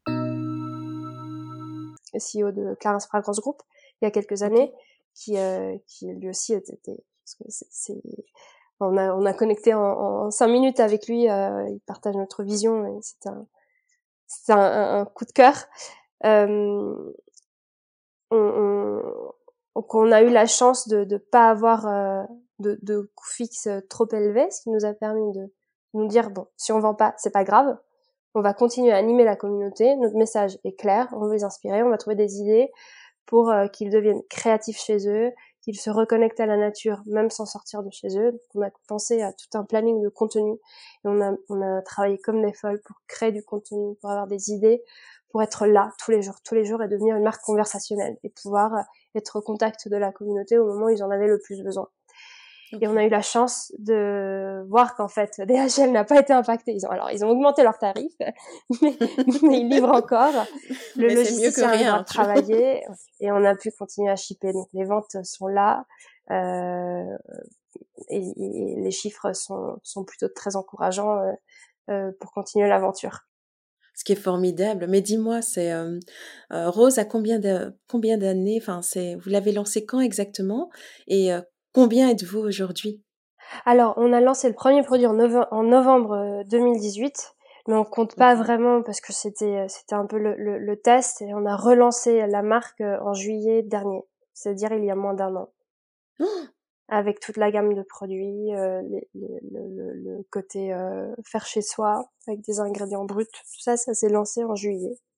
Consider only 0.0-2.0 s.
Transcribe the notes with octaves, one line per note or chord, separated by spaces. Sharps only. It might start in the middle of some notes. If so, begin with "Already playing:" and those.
B2 D#4 E6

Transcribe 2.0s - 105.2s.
CEO de Clarence Fragrance Group il y a quelques années, qui, euh, qui lui aussi était, parce que c'est, on a, on a connecté en, en cinq minutes avec lui, euh, il partage notre vision et c'était un, c'était un, un, coup de cœur. Euh, on, on, donc on a eu la chance de ne pas avoir euh, de, de coûts fixes trop élevés, ce qui nous a permis de nous dire bon, si on vend pas, c'est pas grave, on va continuer à animer la communauté. Notre message est clair. On veut les inspirer. On va trouver des idées pour euh, qu'ils deviennent créatifs chez eux, qu'ils se reconnectent à la nature, même sans sortir de chez eux. On a pensé à tout un planning de contenu et on a, on a travaillé comme des folles pour créer du contenu, pour avoir des idées, pour être là tous les jours, tous les jours et devenir une marque conversationnelle et pouvoir être au contact de la communauté au moment où ils en avaient le plus besoin. Et on a eu la chance de voir qu'en fait, DHL n'a pas été impacté. Ils ont, alors, ils ont augmenté leurs tarifs, mais, ils livrent encore. Le mais logiciel a travaillé et on a pu continuer à shipper. Donc, les ventes sont là. Euh, et, les chiffres sont, sont plutôt très encourageants euh, euh, pour continuer l'aventure. Ce qui est formidable. Mais dis-moi, c'est euh, euh Rose a combien de combien d'années Enfin, c'est vous l'avez lancé quand exactement? Et euh, Combien êtes-vous aujourd'hui? Alors, on a lancé le premier produit en, novembre 2018, euh, mais on compte pas vraiment parce que c'était euh, c'était un peu le, test et on a relancé la marque euh, en juillet dernier, c'est-à-dire il y a moins d'un an. Oh avec toute la gamme de produits, le, côté faire chez soi, avec des ingrédients bruts, tout ça, ça s'est lancé en juillet.